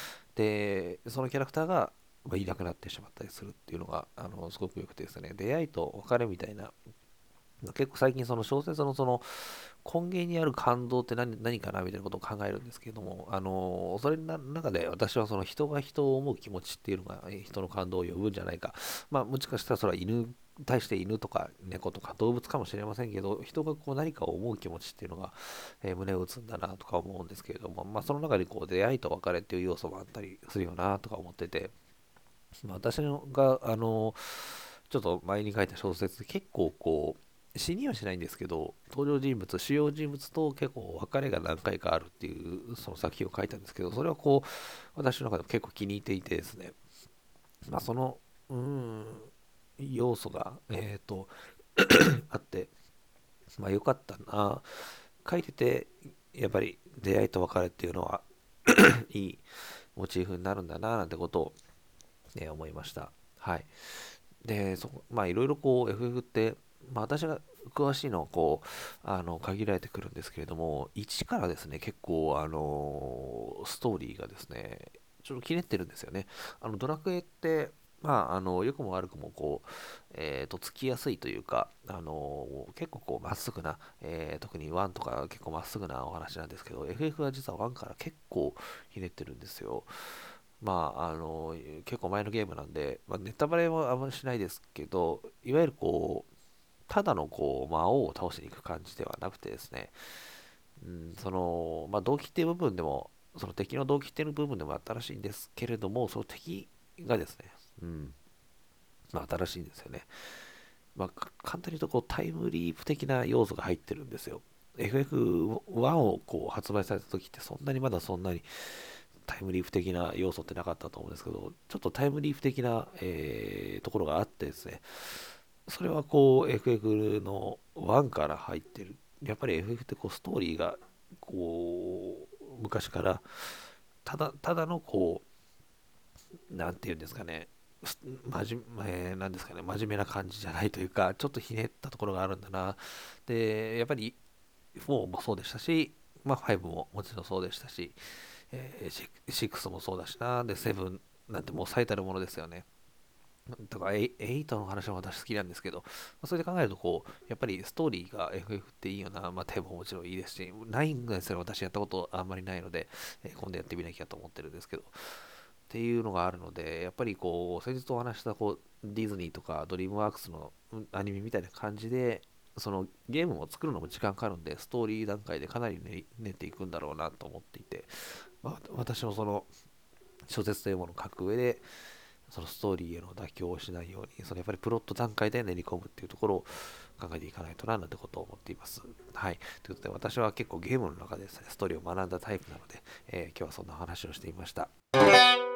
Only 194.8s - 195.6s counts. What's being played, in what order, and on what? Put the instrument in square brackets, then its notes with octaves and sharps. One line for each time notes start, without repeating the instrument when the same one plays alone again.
[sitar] C3
G2
G3
B3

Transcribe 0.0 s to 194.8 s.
で、そのキャラクターが、まいなくなってしまったりするっていうのが、あの、すごく良くてですね、出会いと別れみたいな結構最近その小説のその根源にある感動って何何かなみたいなことを考えるんですけれども、あの、それの中で私はその人が人を思う気持ちっていうのが人の感動を呼ぶんじゃないか。まあもしかしたらそれは犬対して犬とか猫とか動物かもしれませんけど、人がこう何かを思う気持ちっていうのが、えー、胸を打つんだなとか思うんですけれども、まあその中でこう出会いと別れっていう要素もあったりするよなとか思ってて、まあ、私が、あの、ちょっと前に書いた小説で結構こう、死にはしないんですけど、登場人物、主要人物と結構別れが何回かあるっていうその作品を書いたんですけど、それはこう、私の中でも結構気に入っていてですね、まあその、うん、要素が、えっ、ー、と、あって、まあ良かったな。書いてて、やっぱり出会いと別れっていうのはいいモチーフになるんだな、なんてことを、ね、思いました。はい。で、そまあいろいろこう FF って まあ、私が詳しいのはこう、あの、限られてくるんですけれども、1からですね、結構、あの、ストーリーがですね、ちょっと気にってるんですよね。あの、ドラクエって、まあ、あの、良くも悪くも、こう、え、ー、と、つきやすいというか、あの、結構こう、まっすぐな、えー、特に1とか結構まっすぐなお話なんですけど、FF は実は1から結構 ひねってるんですよ。まあ、あの、結構前のゲームなんで、まあ、ネタバレはあんまりしないですけど、いわゆるこう、ただのこう魔王を倒しに行く感じではなくてですね、うん、その、まあ、動機っていう部分でも、その敵の動機っていう部分でも新しいんですけれども、その敵がですね、うん、まあ、新しいんですよね。まあ、簡単に言うとこうタイムリープ的な要素が入ってるんですよ。FF1 をこう発売された時ってそんなにまだそんなに タイムリープ的な要素ってなかったと思うんですけど、ちょっとタイムリープ的な、えー、ところがあってですね、それはこう FF の1から入ってる。やっぱり FF ってこうストーリーが こう昔からただただのこうなんていうんですかね真面目、なんですかね、真面目な感じじゃないというか、ちょっとひねったところがあるんだな。で、やっぱり 4もそうでしたし、まあ5ももちろんそうでしたし、えー、6もそうだしな。で、7 なんてもう最たるものですよね。とか、8の話も私好きなんですけど、ま あ、それで考えると、こう、やっぱりストーリーが FF っていいよな、まあ、テーマももちろんいいですし、9ぐらいすら私やったことあんまりないので、えー、今度やってみなきゃと思ってるんですけど、っていうのがあるので、やっぱりこう、先日お話したこうディズニーとかドリームワークスのアニメみたいな感じで、そのゲームを作るのも時間かかるんで、ストーリー段階でかなり練っていくんだろうなと思っていて、まあ、私もその小説というものを書く上で、そのストーリーへの妥協をしないように、そのやっぱりプロット段階で練り込むっていうところを考えていかないとな、なんてことを思っています。はい。ということで、私は結構ゲームの中ででね、ストーリーを学んだタイプなので、えー、今日はそんな話をしていました。